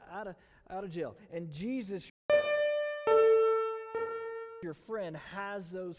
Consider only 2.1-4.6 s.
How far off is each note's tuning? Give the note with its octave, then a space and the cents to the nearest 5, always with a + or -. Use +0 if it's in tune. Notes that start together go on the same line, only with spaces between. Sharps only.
D5 +15
A4 +20
A#4 -45